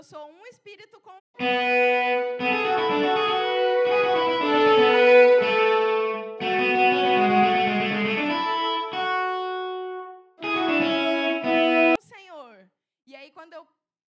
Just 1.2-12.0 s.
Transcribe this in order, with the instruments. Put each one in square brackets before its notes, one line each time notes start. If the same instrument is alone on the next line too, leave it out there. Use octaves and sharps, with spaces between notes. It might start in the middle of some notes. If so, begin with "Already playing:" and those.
[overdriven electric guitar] B3 [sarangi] B4
[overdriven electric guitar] B3 [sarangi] A4
[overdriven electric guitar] G#4
F#4
E4
D4
F#4
G#4
F#4
[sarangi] B4
[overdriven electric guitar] F#4
G#4
F#4
E4
E4
[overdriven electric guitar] D4 [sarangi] A4
[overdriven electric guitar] D4
C#4
B3
[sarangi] B4
[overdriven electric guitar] A3 [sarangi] A4
[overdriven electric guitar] A3 [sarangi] F#4
[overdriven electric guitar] B3
B3
C#4
B3
G#3
G#3
A3
A3
G#3
A3
[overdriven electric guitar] G#3 [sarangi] A4
[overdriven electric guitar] A3
D4
E4
F#4
[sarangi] E4 [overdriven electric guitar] G#4
[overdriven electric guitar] F#4
D4
C#4
[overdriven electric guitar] B3 [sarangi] E4